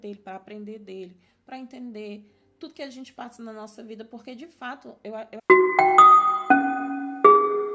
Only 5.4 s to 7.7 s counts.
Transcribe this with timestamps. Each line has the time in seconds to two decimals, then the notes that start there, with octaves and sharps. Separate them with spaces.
5.50 F#4
5.79 G5
5.98 D#6
6.50 C#4
7.25 G#4